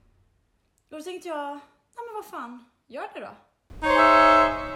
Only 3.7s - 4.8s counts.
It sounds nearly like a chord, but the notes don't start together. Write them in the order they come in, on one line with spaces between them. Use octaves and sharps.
D#4 C#5 C5 G#4 E5